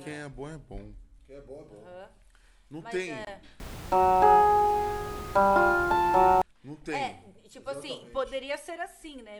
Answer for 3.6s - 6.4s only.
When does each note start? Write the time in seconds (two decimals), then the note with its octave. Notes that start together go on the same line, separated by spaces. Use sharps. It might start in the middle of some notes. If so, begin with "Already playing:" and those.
3.92 F#3
4.22 G#4
5.35 G3
5.56 F4
5.91 A5
6.14 F#3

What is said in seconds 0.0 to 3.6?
Quem é bom é bom. Quem é bom é bom. Aham. Não Mas tem. é-